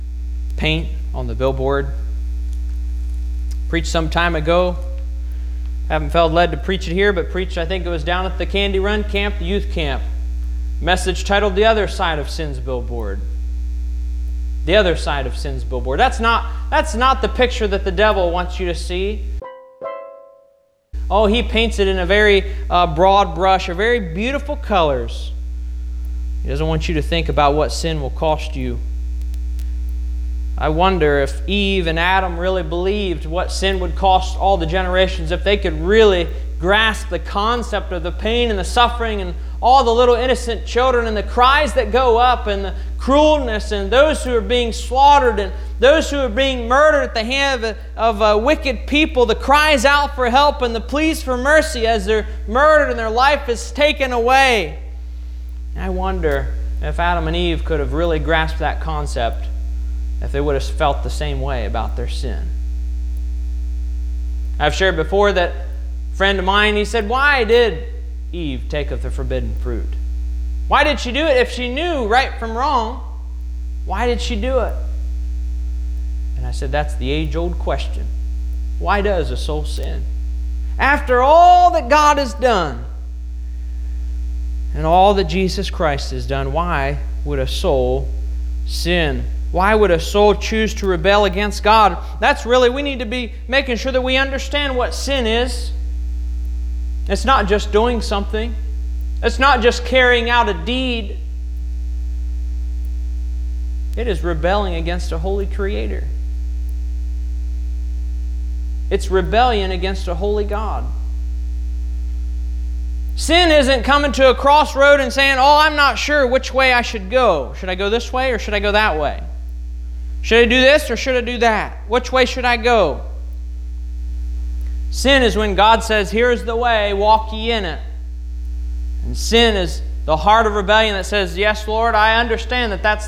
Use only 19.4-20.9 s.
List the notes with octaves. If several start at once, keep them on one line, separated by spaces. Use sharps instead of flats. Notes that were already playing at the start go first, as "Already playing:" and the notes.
C5 B5
C5 C#5 E5 C6